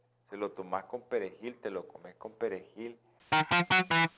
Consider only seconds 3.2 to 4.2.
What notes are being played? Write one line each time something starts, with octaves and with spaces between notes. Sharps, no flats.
D#3
F3
F#3
E3